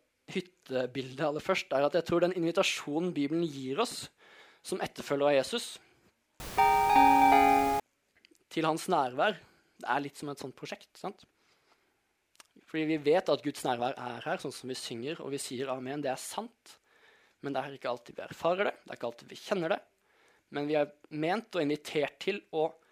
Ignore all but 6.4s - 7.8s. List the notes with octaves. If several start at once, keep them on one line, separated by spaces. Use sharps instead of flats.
G#4 G5 A#5
G#5
C#4 G5 A#5
G5
G#4 F5 G#5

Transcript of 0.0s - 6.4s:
hyttebildet aller først, er at jeg tror den invitasjonen Bibelen gir oss som etterfølger av Jesus,